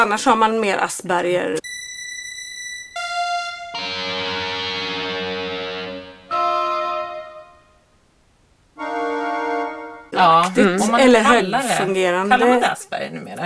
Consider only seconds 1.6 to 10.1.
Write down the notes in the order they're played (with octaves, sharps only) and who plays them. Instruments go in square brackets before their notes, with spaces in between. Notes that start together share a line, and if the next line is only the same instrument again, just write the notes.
[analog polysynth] B6
F5
[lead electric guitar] C#4 A#4
[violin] F4 [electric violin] D#5 [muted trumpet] F5 [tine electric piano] E6
[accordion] D4 D#4 A#4 F5 C#6